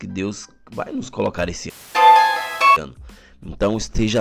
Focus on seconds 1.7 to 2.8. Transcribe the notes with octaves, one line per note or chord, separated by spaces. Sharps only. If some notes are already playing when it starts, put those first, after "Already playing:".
B3 C4 F4 A5
G#5
E5
E5 C#6